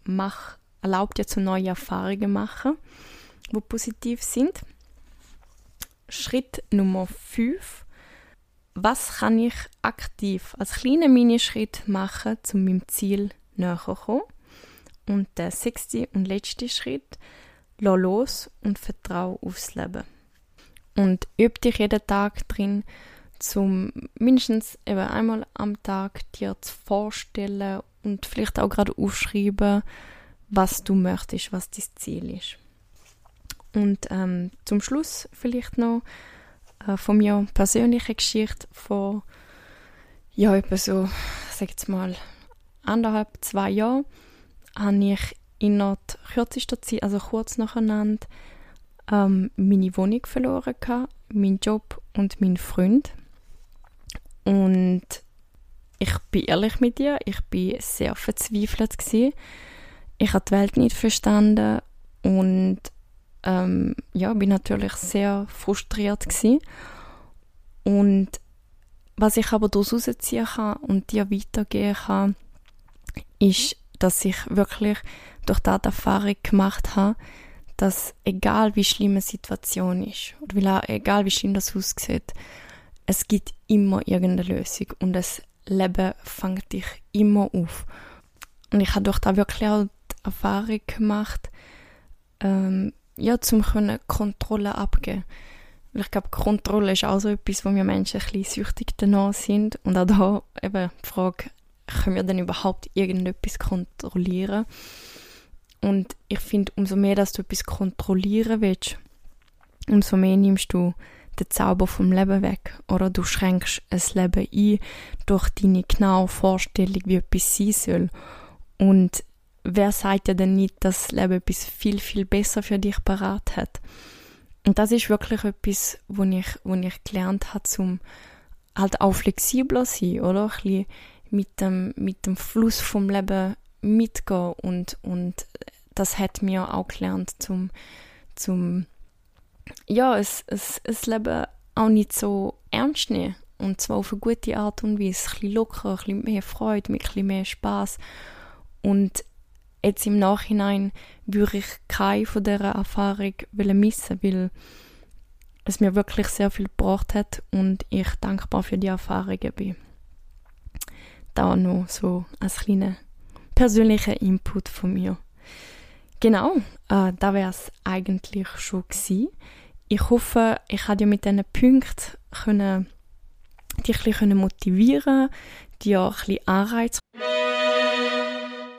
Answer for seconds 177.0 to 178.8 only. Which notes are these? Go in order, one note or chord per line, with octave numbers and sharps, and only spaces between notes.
B3 B4 D#5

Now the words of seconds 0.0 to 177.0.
mach, erlaub dir zu neue Erfahrungen machen, wo positiv sind. Schritt Nummer fünf, was kann ich aktiv als kleinen Minischritt machen, um meinem Ziel näher zu kommen? Und der sechste und letzte Schritt, lass los und vertraue aufs Leben. Und üb dich jeden Tag drin, zum mindestens eben einmal am Tag dir zu vorstellen und vielleicht auch gerade aufschreiben, was du möchtest, was dein Ziel ist. Und ähm, zum Schluss vielleicht noch äh, von mir persönliche Geschichte von ja etwa so, sag jetzt mal anderthalb zwei Jahren habe ich in der kürzesten Zeit, also kurz nacheinander, ähm, meine Wohnung verloren gehabt, meinen Job und meinen Freund. Und ich bin ehrlich mit dir, ich bin sehr verzweifelt gewesen. Ich habe die Welt nicht verstanden und ähm, ja, bin natürlich sehr frustriert gewesen. Und was ich aber daraus rausziehen kann und dir weitergeben kann, ist, dass ich wirklich durch diese Erfahrung gemacht habe, dass egal wie schlimm eine Situation ist, oder egal wie schlimm das aussieht, es gibt immer irgendeine Lösung und das Leben fängt dich immer auf. Und ich habe durch da wirklich auch die Erfahrung gemacht, ähm, ja, zum können Kontrolle abgeben. Weil ich glaube, Kontrolle ist auch so etwas, wo wir Menschen ein bisschen süchtig danach sind. Und auch da eben die Frage, können wir denn überhaupt irgendetwas kontrollieren? Und ich finde, umso mehr, dass du etwas kontrollieren willst, umso mehr nimmst du den Zauber vom Leben weg. Oder du schränkst das Leben ein durch deine genaue Vorstellung, wie etwas sein soll. Und wer sagt ja denn nicht, dass das Leben etwas viel, viel besser für dich parat hat? Und das ist wirklich etwas, wo ich, wo ich gelernt habe, zum halt auch flexibler sein, oder? Ein bisschen mit dem, mit dem Fluss vom Leben mitgehen und, und das hat mir auch gelernt, zum, zum, ja, es, es, es Leben auch nicht so ernst nehmen. Und zwar auf eine gute Art und Weise. Ein bisschen locker, ein bisschen mehr Freude, mit ein bisschen mehr Spaß. Und jetzt im Nachhinein würde ich keine von dieser Erfahrung missen, weil es mir wirklich sehr viel gebracht hat und ich dankbar für die Erfahrungen bin. Da noch so als kleiner persönlicher Input von mir. Genau, äh, da wäre es eigentlich schon gewesen. Ich hoffe, ich habe dir mit diesen Punkten können, dich ein bisschen motivieren dir ein bisschen Anreiz